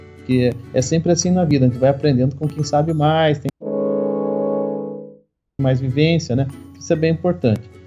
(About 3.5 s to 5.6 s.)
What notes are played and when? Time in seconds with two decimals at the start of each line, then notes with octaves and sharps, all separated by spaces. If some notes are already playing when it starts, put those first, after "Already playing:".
3.62 D#3 G#3 C#4 A4 B4 C#5